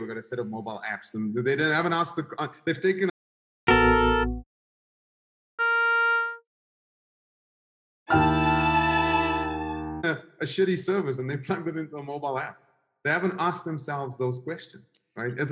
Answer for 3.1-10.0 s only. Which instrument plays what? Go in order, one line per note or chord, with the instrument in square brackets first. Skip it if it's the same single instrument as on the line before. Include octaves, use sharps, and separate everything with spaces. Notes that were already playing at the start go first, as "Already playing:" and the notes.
[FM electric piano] A1 B3 F#4 [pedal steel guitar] A4 A#4
[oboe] A#4
[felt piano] D#2 G5 F6 [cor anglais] E4 [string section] A5